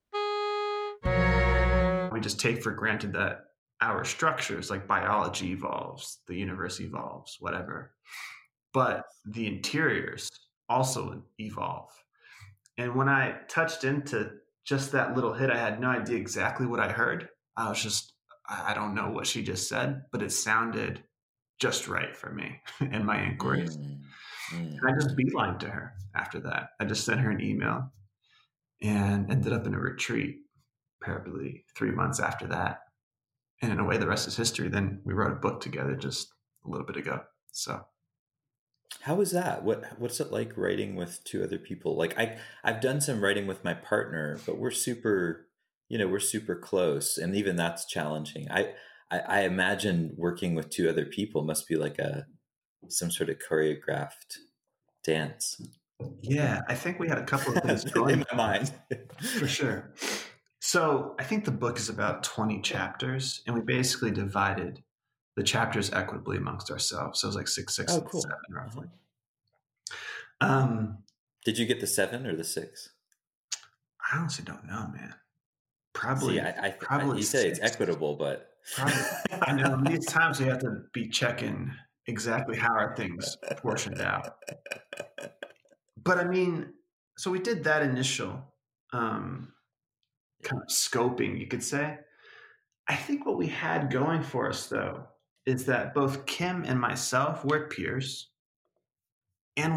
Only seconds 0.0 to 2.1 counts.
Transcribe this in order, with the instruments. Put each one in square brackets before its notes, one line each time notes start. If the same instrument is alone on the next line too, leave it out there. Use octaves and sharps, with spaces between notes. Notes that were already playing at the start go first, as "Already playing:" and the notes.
[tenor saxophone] G#4
[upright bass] B1 [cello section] F3 A#4 C#5 [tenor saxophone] F#3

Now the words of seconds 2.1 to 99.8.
we just take for granted that our structures, like biology evolves, the universe evolves, whatever. But the interiors also evolve. And when I touched into just that little hit, I had no idea exactly what I heard. I was just, I don't know what she just said, but it sounded just right for me and my inquiries. Mm, mm. And I just beeline to her after that. I just sent her an email and ended up in a retreat probably three months after that. And in a way, the rest is history. Then we wrote a book together just a little bit ago. So, how was that? What What's it like writing with two other people? Like I, I've done some writing with my partner, but we're super, you know, we're super close, and even that's challenging. I, I, I imagine working with two other people must be like a some sort of choreographed dance. Yeah, I think we had a couple of things in my mind for sure. So I think the book is about 20 chapters, and we basically divided the chapters equitably amongst ourselves. So it was like six, six, oh, cool. seven, roughly. Um, Did you get the seven or the six? I honestly don't know, man. Probably. See, I, I, probably. you say it's equitable, but probably. I know these times we have to be checking exactly how our things portioned out. But I mean, so we did that initial um, kind of scoping, you could say. I think what we had going for us, though, is that both Kim and myself, we're peers, and